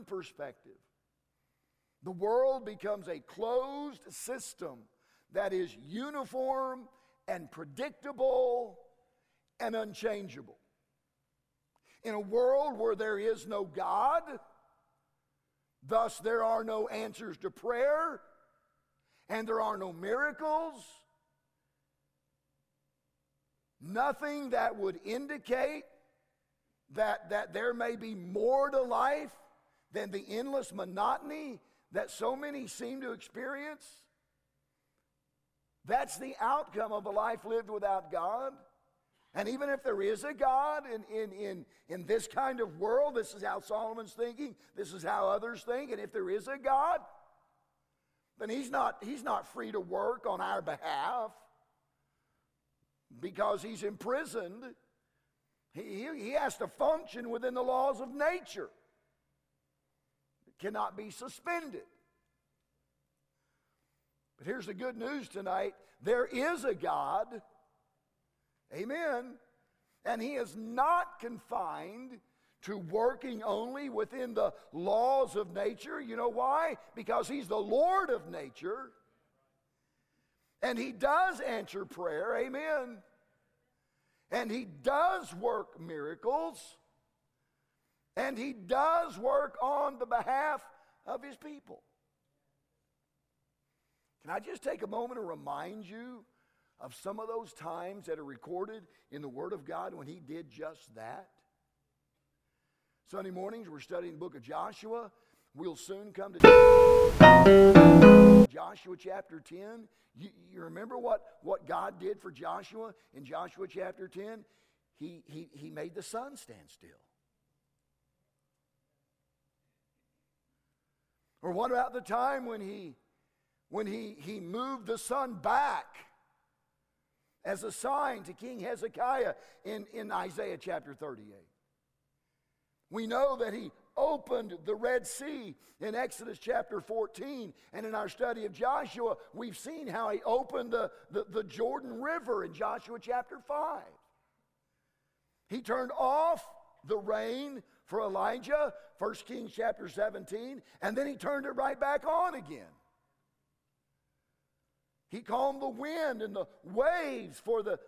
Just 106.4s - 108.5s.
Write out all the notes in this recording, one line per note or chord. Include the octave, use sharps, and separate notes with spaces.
A4 B4
F2 B2 D#5 A#5
G3
F2 E3 D4
F2 G#3 B4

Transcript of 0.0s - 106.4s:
perspective, the world becomes a closed system that is uniform and predictable and unchangeable. In a world where there is no God, thus there are no answers to prayer, and there are no miracles, nothing that would indicate that, that there may be more to life than the endless monotony that so many seem to experience? That's the outcome of a life lived without God. And even if there is a God in, in, in, in this kind of world, this is how Solomon's thinking, this is how others think, and if there is a God, then he's not, he's not free to work on our behalf because he's imprisoned. He, he has to function within the laws of nature. It cannot be suspended. But here's the good news tonight there is a God Amen. And he is not confined to working only within the laws of nature. You know why? Because he's the Lord of nature. And he does answer prayer. Amen. And he does work miracles. And he does work on the behalf of his people. Can I just take a moment to remind you of some of those times that are recorded in the Word of God when he did just that? Sunday mornings, we're studying the book of Joshua. We'll soon come to